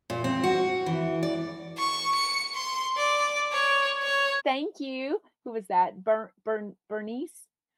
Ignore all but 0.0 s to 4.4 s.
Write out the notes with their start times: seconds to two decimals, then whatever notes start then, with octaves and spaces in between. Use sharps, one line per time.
0.10 A#2
0.24 C4
0.44 F#4
0.86 E3
1.23 D5
1.77 C#6
2.15 C#7
2.55 C6
2.97 D5
3.52 C#5
4.03 C#5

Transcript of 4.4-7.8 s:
Thank you. Who was that? Bern, Bern, Bernice.